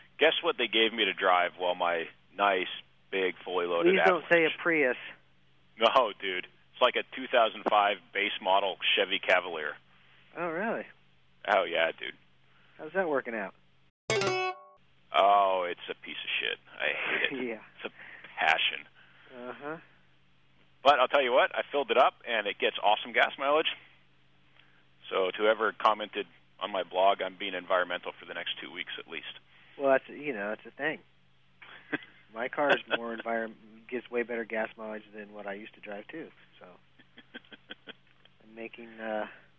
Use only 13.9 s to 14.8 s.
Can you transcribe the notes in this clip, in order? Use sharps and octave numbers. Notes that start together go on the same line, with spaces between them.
A3
G4
G3
F#4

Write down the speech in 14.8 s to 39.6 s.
Oh, it's a piece of shit. I hate it. yeah. It's a passion. Uh huh. But I'll tell you what, I filled it up and it gets awesome gas mileage. So to whoever commented on my blog, I'm being environmental for the next two weeks at least. Well, that's you know that's the thing. My car is more environment gets way better gas mileage than what I used to drive too. So I'm making uh,